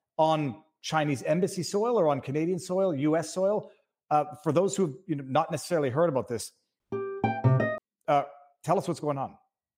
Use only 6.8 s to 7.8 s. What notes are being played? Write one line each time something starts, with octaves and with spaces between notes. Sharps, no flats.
G4
G5
C3
D#5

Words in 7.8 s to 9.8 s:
uh, tell us what's going on.